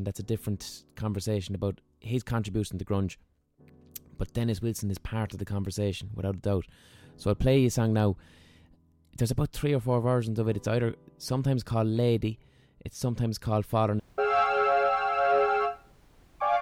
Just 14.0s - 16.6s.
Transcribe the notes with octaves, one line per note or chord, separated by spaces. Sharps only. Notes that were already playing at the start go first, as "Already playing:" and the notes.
G#4 C#5 F5 G5 E6 F6
D5 F5 G5 G#5 C#6 D6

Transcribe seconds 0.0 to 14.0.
That's a different conversation about his contribution to grunge. But Dennis Wilson is part of the conversation, without a doubt. So I'll play you a song now. There's about three or four versions of it. It's either sometimes called Lady, it's sometimes called Fallen